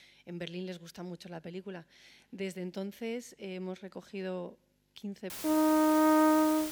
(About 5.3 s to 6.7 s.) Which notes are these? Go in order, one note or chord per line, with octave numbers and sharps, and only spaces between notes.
D#4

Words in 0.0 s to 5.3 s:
en Berlín les gusta mucho la película. Desde entonces eh, hemos recogido 15